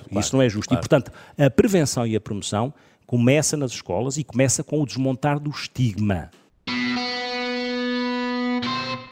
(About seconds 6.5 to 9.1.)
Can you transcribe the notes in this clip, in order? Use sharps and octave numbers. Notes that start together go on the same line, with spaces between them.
B2
B3
B2 C5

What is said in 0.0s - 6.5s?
Claro, isso não é justo. Claro. E, portanto, a prevenção e a promoção começa nas escolas e começa com o desmontar do estigma,